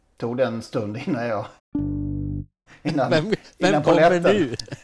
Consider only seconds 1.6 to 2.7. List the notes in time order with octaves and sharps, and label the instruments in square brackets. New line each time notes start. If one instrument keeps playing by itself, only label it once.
[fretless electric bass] G1 D4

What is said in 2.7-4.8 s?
Innan, vem vem innan kommer nu?